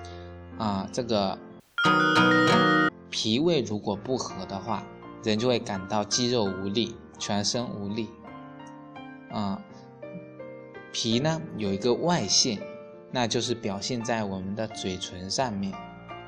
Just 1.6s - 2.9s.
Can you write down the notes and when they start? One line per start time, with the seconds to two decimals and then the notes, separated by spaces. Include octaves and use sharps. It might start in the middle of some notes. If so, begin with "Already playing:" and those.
1.78 F6
1.84 D#3 F#3 B3 D#4 D#6
2.00 F#6
2.15 B2 F#3 B3 D#4 F6
2.31 A#6
2.47 D#3 F#3 A#3